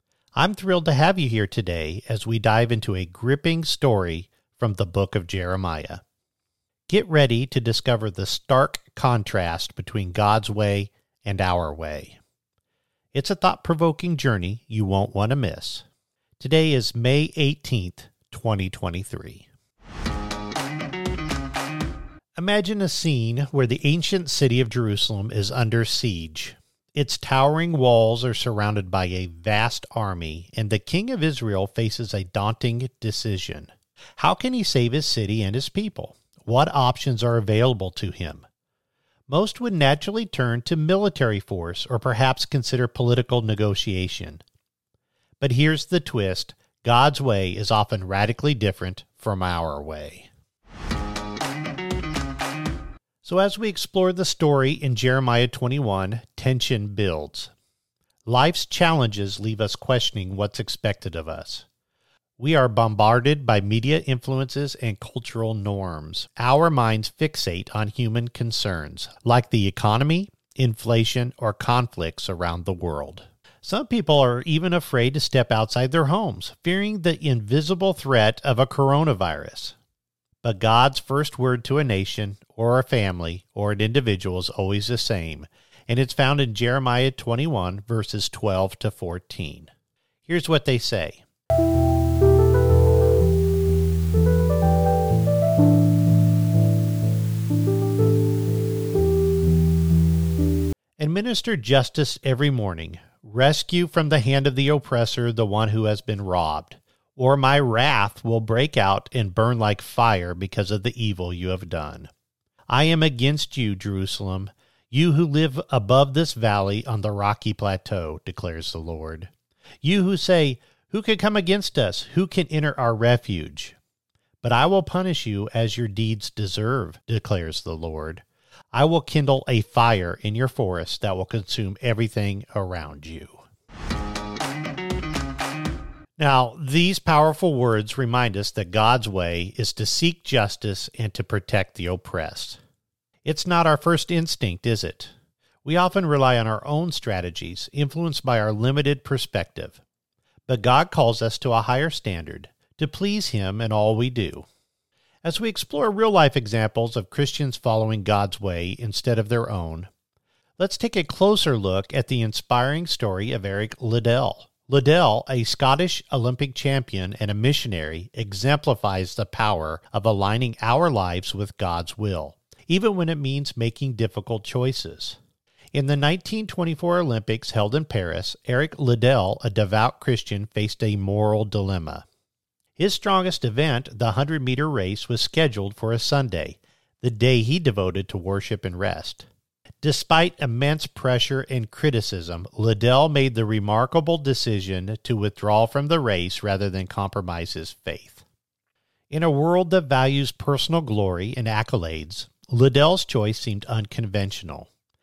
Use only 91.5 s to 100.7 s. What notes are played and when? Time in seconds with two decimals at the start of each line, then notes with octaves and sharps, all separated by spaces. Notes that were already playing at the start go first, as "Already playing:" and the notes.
Already playing: E2 B2 E5 G5
91.58 E4
91.74 E2 B2
92.21 E2 B2 G4
92.38 A4
92.54 B4
92.70 E2 B2 A4
92.86 A4
93.01 G4
93.18 E2 E3
93.66 E2 E3
94.13 E2 E3 A4
94.26 B4
94.39 B4
94.50 D5
94.62 E2 E3 G5
94.86 G5
95.10 A2 E3
95.27 D5
95.42 E5
95.57 A2 E3 D4
96.06 A2 E3
96.54 A2 E3
97.02 A2 E3
97.50 A2 E3 D4
97.67 G4
97.82 G4
97.99 A2 E3 A4
98.47 A2 E3
98.94 E2 E3 G4
99.42 E2 E3
99.90 E2 E3
100.38 E2 E3 D4